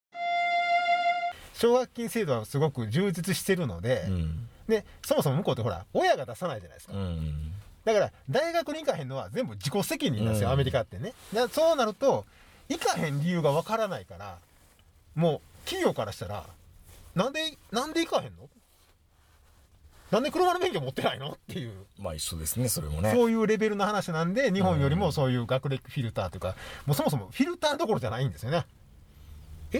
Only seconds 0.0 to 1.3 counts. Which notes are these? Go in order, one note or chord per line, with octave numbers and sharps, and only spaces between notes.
F5